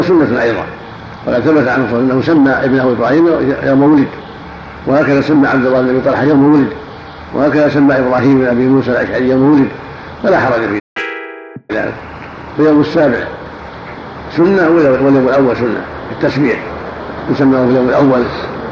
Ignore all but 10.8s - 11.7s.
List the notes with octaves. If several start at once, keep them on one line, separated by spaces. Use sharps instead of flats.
E4 G4 G#4 A#4 B4 E5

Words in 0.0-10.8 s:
سنة أيضا. وقد ثبت عنه صلى أنه سمى ابنه إبراهيم يوم ولد. وهكذا سمى عبد الله بن أبي طلحة يوم ولد. وهكذا سمى إبراهيم بن أبي موسى الأشعري يوم ولد. فلا حرج في